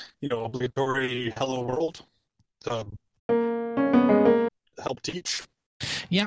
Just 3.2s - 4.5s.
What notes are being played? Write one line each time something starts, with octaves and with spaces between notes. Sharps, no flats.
A#3
C#4
B3
G#3
A#3